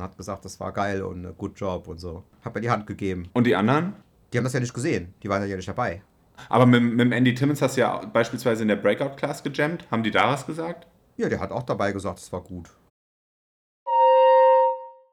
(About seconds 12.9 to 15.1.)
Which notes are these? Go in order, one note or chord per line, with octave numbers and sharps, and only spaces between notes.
C5 A#5